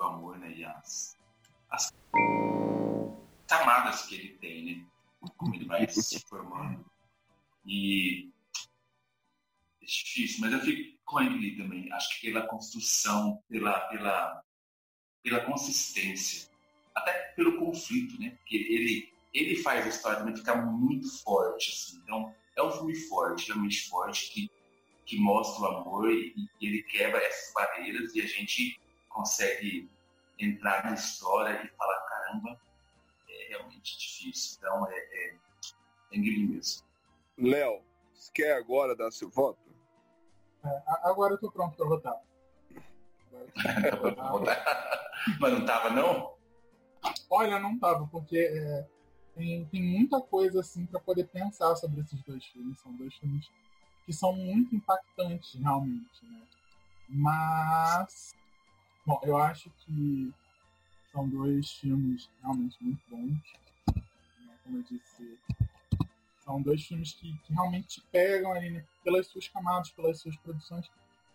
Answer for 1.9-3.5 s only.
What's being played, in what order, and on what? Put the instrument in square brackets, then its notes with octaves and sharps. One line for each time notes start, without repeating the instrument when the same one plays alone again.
[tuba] A1 [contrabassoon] G2 [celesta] A#5 C7 D7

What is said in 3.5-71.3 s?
camadas que ele tem, né? Como ele vai se formando. E difícil, mas eu fico com a Emily também. Acho que pela construção, pela, pela, pela consistência, até pelo conflito, né? Porque ele, ele faz a história também ficar muito forte, assim. Então, é um filme forte, realmente forte, que, que mostra o amor e, e ele quebra essas barreiras e a gente consegue entrar na história e falar, caramba, é realmente difícil. Então, é, é, é mesmo. Léo, você quer agora dar seu voto? É, agora eu tô pronto pra votar. Mas não tava, não? Olha, não tava, porque é, tem, tem muita coisa assim para poder pensar sobre esses dois filmes. São dois filmes que são muito impactantes, realmente, né? Mas, bom, eu acho que são dois filmes realmente muito bons. né? Como eu disse, são dois filmes que, que realmente te pegam ali né? Pelas suas camadas, pelas suas produções.